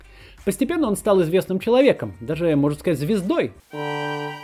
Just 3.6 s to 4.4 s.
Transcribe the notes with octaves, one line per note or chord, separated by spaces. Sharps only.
D3 G5 A#5 B5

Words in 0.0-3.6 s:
Постепенно он стал известным человеком, даже, можно сказать, звездой.